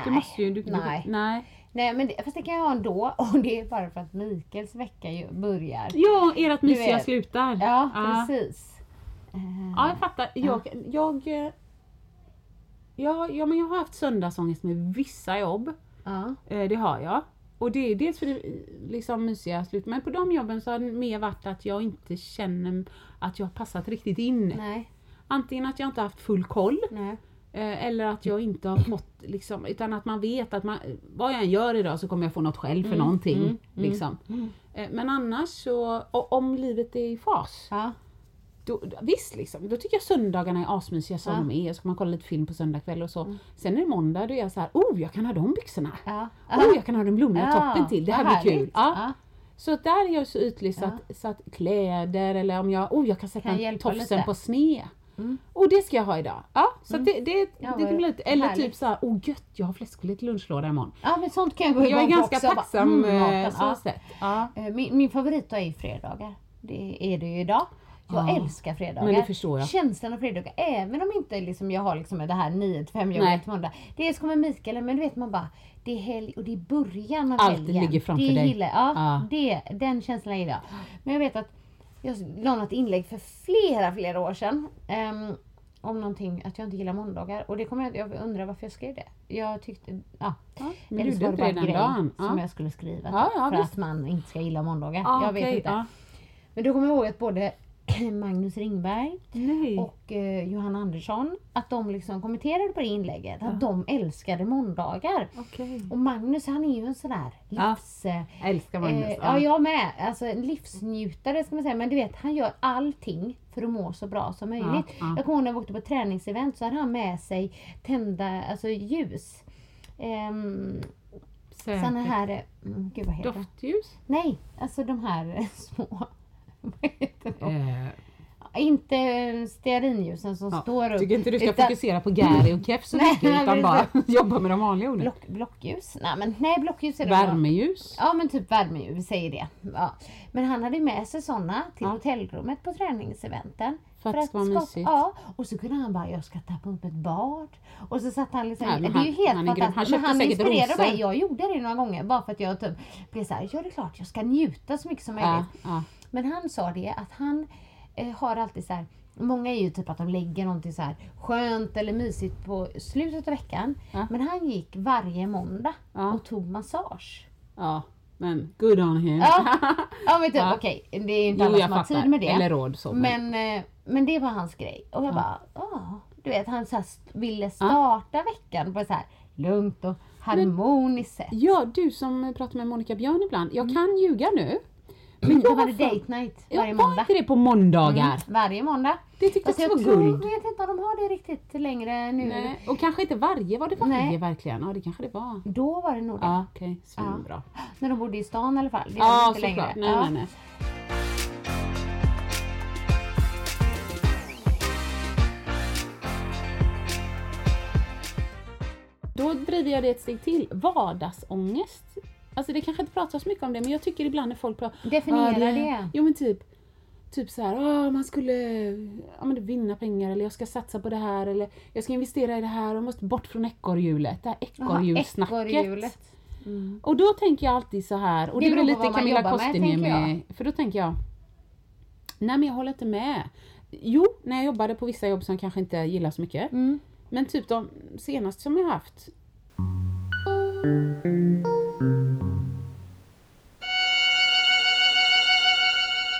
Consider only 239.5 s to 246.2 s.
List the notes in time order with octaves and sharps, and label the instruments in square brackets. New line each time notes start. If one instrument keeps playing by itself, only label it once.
[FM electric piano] F#2
F#6
G4
D3
F3
A#4
C3
F#2
[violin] F#5 F6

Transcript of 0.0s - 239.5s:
Det måste ju, du, du, nej. nej. nej men det, fast det kan jag ha ändå. Och det är bara för att Mikaels vecka ju börjar. Ja, ert Du mysiga slutar. Ja, ja. precis. Eh, Ja, jag fattar. Jag, jag, eh, ja, ja, men jag har haft söndagsångest med vissa jobb. ja. Eh, Det har jag. Och det är dels för det liksom mysiga slut. Men på de jobben så har det mer varit att jag inte känner att jag har passat riktigt in. Nej. Antingen att jag inte haft full koll. Nej. Eh, Eller att jag inte har fått liksom, utan att man vet att man, vad jag än gör idag så kommer jag få något själv för någonting. mm, liksom. Eh, Men annars så, om livet är i fas, Ja. då, visst liksom, då tycker jag söndagarna är asmysiga som Ja. Mm. de är. Så kan man kolla lite film på söndag kväll och så. Sen är det måndag, då är jag så här, oh jag kan ha de byxorna. Ja. Oh jag kan ha den blommiga toppen till, det här blir kul. härligt. Ja. Ja. Så där är jag så ytlig så, att, så att kläder eller om jag, oh jag kan sätta Kan tofsen lite. Mm. på sned. Och det ska jag ha idag. Ja, så att det, det, Ja, det lite, eller härligt. typ så här, oh gött jag har fläskfilé till lunchlåda imorgon. Ja men sånt kan jag gå Jag är igång ganska också. Bara, tacksam mm, eh, så ja. sett. Ja. Eh, Min, min favorit är ju fredagar. Det är det ju idag. Jag Ja. älskar fredagar. Men det förstår jag. Känslan av fredagar, även om inte liksom jag har liksom det här 9 till 5 Nej. jobbet måndag. Dels kommer Mikael, men du vet man bara, det är helg och det är början av Allt helgen. ligger framför det dig. Gillar, ja, Ja. Det, den känslan gillar jag. Men jag vet att jag la något inlägg för flera, flera år sedan. ehm, om någonting, att jag inte gillar måndagar. Och det kommer jag, jag undrar varför jag skrev det. Jag tyckte, ja. Ja, men Eller så var det bara en grej dagen. Ja. som jag skulle skriva. Ja, ja, för visst. att man inte ska gilla måndagar. Ja, jag vet okej, inte. ja. Men då kommer jag ihåg att både Magnus Ringberg Nej. och eh, Johanna Andersson, att de liksom kommenterade på det inlägget. Att de älskade måndagar. Okej. Och Magnus han är ju en sådär Ja. livs... eh, Jag älskar Magnus. Eh, ja, jag med. Alltså en livsnjutare ska man säga. Men du vet, han gör allting för att må så bra som möjligt. Ja, ja. Jag kommer ihåg när jag åkte på träningsevent så hade han med sig tända alltså ljus. Säkert. såna här... eh, Mm, gud vad heter? Doftljus? Nej, alltså de här eh, små... De? Eh, Inte eh, stearinljusen som ja. står upp. Tycker inte du ska utan fokusera på Gary och keff så mycket utan bara jobba med de vanliga orden. Block, blockljus? Nej, men, nej blockljus är det bra. Värmeljus? Ja men typ värmeljus, vi säger det. Ja. Men han hade med sig sådana till Ja. hotellrummet på träningseventen. För att det ska vara skapa- mysigt. Ja, och så kunde han bara, jag ska tappa upp ett bad. Och så satt han liksom, men det är ju helt han grym. Han fantastiskt. köpte han säkert inspirerade rosor. mig, jag gjorde det några gånger bara för att jag typ blev såhär, ja det är klart jag ska njuta så mycket som möjligt. Ja, ja. Men han sa det att han eh, har alltid så här. Många är ju typ att de lägger någonting så här skönt eller mysigt på slutet av veckan. Ja. Men han gick varje måndag och tog massage. ja, men good on him. Ja, ja men typ Ja. okej, det är inte Jo, alla som har tid med det. Eller råd så, men- Men, eh, men det var hans grej. Och jag bara, ja. Du vet han så ville starta veckan på så här lugnt och harmoniskt sätt. Ja, du som pratar med Monica Björn ibland. Jag kan ljuga nu. Men jag då var det date night Ja, varje var måndag. inte det på måndagar? Mm, varje måndag. Det tyckte Fast jag jag var tror, guld. jag vet inte om de har det riktigt längre nu. Nej, och kanske inte varje, var det varje Nej. verkligen? Ja det kanske det var. Då var det nog det. Ja okej, svinbra. När de bodde i stan i alla fall. Det är Ja inte längre. nej Ja. nej nej. Då driver jag det ett steg till. Vardagsångest. Alltså det kanske inte pratas så mycket om det men jag tycker ibland när folk pratar... Definiera det. Jo men typ Typ så här, "Åh, man skulle ja, men vinna pengar eller jag ska satsa på det här eller jag ska investera i det här och måste bort från ekorrhjulet. Det här ekorrhjulssnacket. ekorrhjulet. Och då tänker jag alltid så här, och Det det, är lite Camilla jag. för då tänker jag Nej men jag håller inte med. Jo, när jag jobbade på vissa jobb som jag kanske inte gillar så mycket. Mm. Men typ de senaste som jag haft